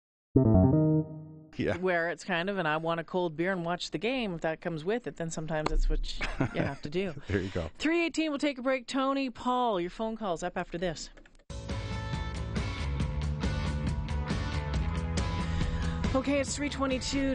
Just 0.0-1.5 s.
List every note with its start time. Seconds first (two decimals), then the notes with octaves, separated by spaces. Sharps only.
0.36 C3
0.45 A2
0.54 F#2
0.63 C3
0.73 D#3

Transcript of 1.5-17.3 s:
yeah. where it's kind of and I want a cold beer and watch the game, if that comes with it, then sometimes that's what you have to do. there you go. 318. We'll take a break. Tony, Paul, your phone call calls up after this. Okay, it's 322.